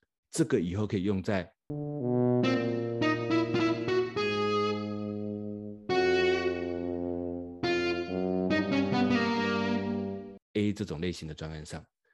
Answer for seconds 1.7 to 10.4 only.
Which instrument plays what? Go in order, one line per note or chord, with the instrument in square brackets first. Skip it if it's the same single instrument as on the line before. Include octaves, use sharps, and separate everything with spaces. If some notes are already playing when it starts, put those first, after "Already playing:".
Already playing: [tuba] D3
B2
[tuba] A#2 [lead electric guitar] C4
[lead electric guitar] D#4
E4
F4
E4
F#4
[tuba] G#2 [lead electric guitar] G#4
[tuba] F2 [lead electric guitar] F#4
[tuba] F2 [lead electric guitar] F4
[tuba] F#2
[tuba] G2 [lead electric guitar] D#4
[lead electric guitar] C#4
B3
B3
A#3
[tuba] G2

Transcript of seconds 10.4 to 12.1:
A 这种类型的专案上，